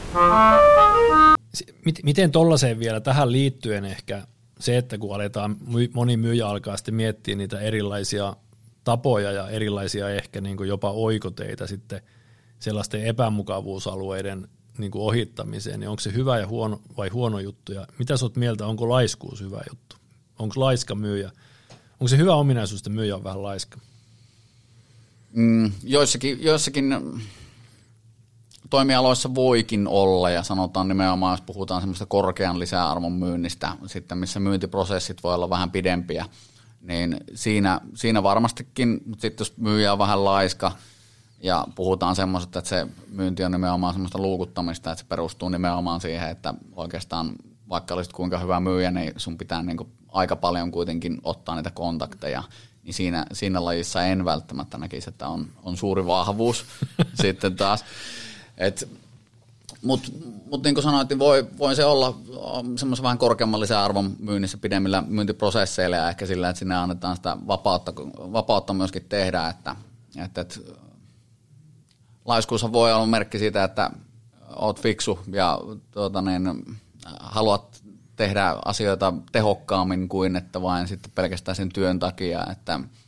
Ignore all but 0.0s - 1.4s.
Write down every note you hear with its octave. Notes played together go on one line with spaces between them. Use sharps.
F3
A3
D5
G#4
A#4
D#4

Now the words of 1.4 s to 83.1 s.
Miten tollaiseen vielä tähän liittyen ehkä se, että kun aletaan, moni myyjä alkaa sitten miettiä niitä erilaisia tapoja ja erilaisia ehkä niin kuin jopa oikoteita sitten sellaisten epämukavuusalueiden niin kuin ohittamiseen, niin onko se hyvä ja huono vai huono juttu ja mitä sä oot mieltä, onko laiskuus hyvä juttu? Onko laiska myyjä Onko se hyvä ominaisuus, että myyjä on vähän laiska? Mm, joissakin, joissakin toimialoissa voikin olla, ja sanotaan nimenomaan, jos puhutaan semmoista korkean lisäarvon myynnistä, sitten missä myyntiprosessit voi olla vähän pidempiä, niin siinä, siinä varmastikin, mutta sitten jos myyjä on vähän laiska, ja puhutaan semmoista, että se myynti on nimenomaan semmoista luukuttamista, että se perustuu nimenomaan siihen, että oikeastaan vaikka olisit kuinka hyvä myyjä, niin sun pitää niin kuin aika paljon kuitenkin ottaa niitä kontakteja, niin siinä, siinä lajissa en välttämättä näkisi, että on, on suuri vahvuus sitten taas. Mutta mut niin kuin sanoit, niin voi, voi se olla semmoisen vähän korkeamman arvon myynnissä pidemmillä myyntiprosesseilla ja ehkä sillä, että sinne annetaan sitä vapautta, vapautta myöskin tehdä, että, että, että laiskuushan voi olla merkki siitä, että oot fiksu ja tuota niin, haluat tehdä asioita tehokkaammin kuin että vain sitten pelkästään sen työn takia, että